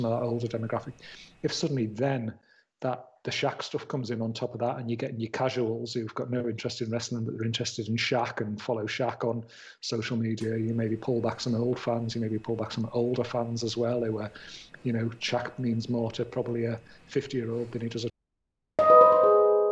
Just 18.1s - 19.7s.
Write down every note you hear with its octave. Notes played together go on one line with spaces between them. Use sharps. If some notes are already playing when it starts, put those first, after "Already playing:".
D#5
B4
C5
C5
G#4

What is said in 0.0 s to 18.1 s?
of that older demographic, if suddenly then that the Shaq stuff comes in on top of that, and you're getting your casuals who've got no interest in wrestling, but they're interested in Shaq and follow Shaq on social media. You maybe pull back some old fans, you maybe pull back some older fans as well, They were, you know, Shaq means more to probably a 50 year old than he does a